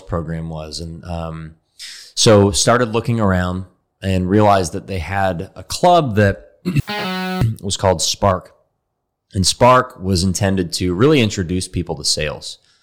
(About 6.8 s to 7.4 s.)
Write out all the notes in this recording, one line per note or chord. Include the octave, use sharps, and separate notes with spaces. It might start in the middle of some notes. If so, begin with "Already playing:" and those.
G#3
F3
F#3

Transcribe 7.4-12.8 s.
was called Spark. And Spark was intended to really introduce people to sales